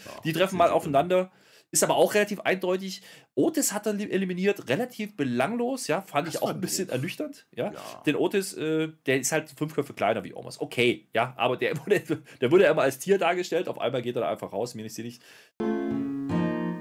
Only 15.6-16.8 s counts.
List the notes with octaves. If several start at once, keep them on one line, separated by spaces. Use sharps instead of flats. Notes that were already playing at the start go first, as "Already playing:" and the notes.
Already playing: A3 C#4 F4
C#3
F3 A#3 D#4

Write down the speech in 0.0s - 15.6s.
Ja, die treffen mal aufeinander. Ist aber auch relativ eindeutig. Otis hat er eliminiert, relativ belanglos, ja, fand das ich auch ein bisschen doof. ernüchternd, ja. ja. Denn Otis, äh, der ist halt fünf Köpfe kleiner wie Omos. Okay, ja, aber der wurde, der wurde ja immer als Tier dargestellt. Auf einmal geht er da einfach raus, mir nicht sinnig.